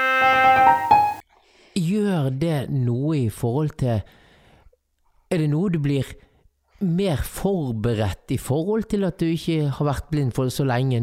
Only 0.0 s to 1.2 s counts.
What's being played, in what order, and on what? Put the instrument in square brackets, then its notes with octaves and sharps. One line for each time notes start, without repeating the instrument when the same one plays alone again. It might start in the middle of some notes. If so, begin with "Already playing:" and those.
Already playing: [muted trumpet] C4
[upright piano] G5
G5
G5
G5
A#5
G#5